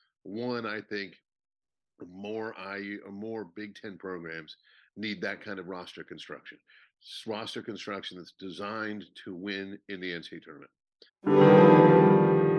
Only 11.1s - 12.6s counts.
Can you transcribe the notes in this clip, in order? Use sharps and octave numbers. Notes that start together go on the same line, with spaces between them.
D3 G3 B3 E4 G#4 B4
D#3
F3
G3